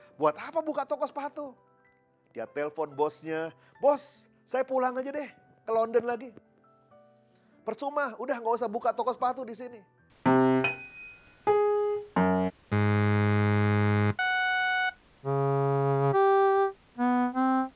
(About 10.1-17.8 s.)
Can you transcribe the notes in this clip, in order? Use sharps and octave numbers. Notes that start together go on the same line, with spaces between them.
C3
D#7
G#4
F#2
G#2
F#5
C#3
G4
B3
C4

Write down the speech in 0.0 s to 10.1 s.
Buat apa buka toko sepatu? Dia telepon bosnya, bos saya pulang aja deh ke London lagi. Percuma, udah nggak usah buka toko sepatu di sini.